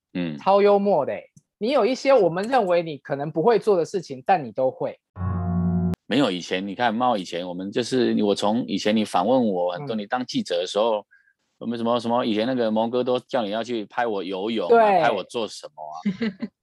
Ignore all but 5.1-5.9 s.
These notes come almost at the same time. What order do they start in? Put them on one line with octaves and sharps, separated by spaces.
F#2 F#3 A#2 F3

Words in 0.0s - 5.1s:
嗯，超幽默的。你有一些我们认为你可能不会做的事情，但你都会。